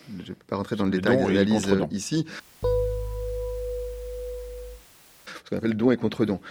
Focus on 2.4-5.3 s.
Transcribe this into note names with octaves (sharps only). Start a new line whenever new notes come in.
G#1 B4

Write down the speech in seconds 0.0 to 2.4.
je ne vais pas rentrer dans le, détail des analyses ici,